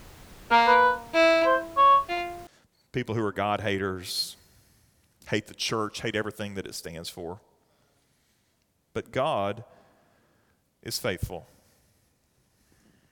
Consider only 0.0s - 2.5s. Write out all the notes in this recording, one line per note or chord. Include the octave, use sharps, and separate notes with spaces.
A#3 A#4
B4
E4
C5
C#5
F4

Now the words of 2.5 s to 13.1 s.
people who are God haters, hate the church, hate everything that it stands for. But God is faithful.